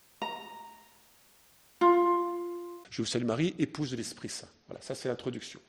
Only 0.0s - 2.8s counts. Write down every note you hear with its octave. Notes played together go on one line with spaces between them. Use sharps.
A#5
F4